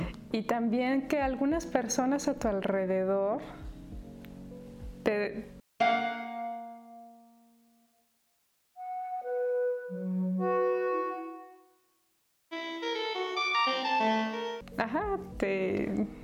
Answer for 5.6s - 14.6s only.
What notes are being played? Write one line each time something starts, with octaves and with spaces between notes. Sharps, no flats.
A#3 F5 F#5
F#5
B4
F#3
F#4 B4
E4
E4
A#4
A4
F#4
D6
A#5
C4
A5
A3
A#4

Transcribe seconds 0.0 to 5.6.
Y también que algunas personas a tu alrededor te,